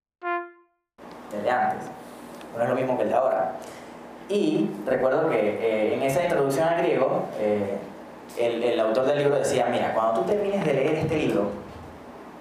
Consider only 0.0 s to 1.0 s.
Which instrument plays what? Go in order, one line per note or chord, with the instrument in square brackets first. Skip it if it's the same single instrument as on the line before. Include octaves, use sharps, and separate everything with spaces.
[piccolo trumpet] F4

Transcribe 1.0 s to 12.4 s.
del antes. No es lo mismo que el de ahora. Y recuerdo que eh, en esa introducción al griego, eh, el, el, autor del libro decía, mira, cuando tú termines de leer este libro,